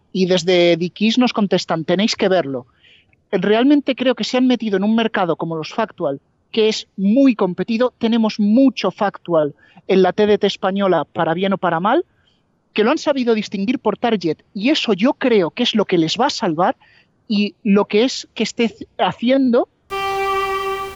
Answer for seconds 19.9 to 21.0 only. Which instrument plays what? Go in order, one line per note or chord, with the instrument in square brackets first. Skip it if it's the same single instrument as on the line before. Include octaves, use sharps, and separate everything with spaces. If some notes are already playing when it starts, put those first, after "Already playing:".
Already playing: [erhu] G4